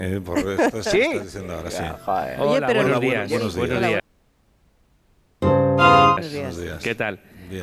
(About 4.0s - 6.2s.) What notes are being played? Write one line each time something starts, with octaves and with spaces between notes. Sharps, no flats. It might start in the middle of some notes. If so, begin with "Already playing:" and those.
G2 C#3 C5
E2 F5 C6 D#6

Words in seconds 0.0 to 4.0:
eh, por esto ¿Sí? estás diciendo ahora, sí. Ya, joder. Oye, Hola, pero- buenos, Hola, días. buenos días. Buenos Hola, días.